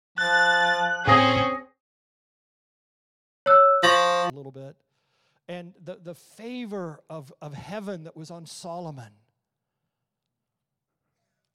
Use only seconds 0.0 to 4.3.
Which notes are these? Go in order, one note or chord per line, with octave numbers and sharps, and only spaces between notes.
F3 F#6 A6
A2 C4 C#4 G#4 G#5 D#6 A#6
C#5 E6 F#6
F3 C#6 A#6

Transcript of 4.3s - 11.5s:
little bit, and the, the favor of, of heaven that was on Solomon.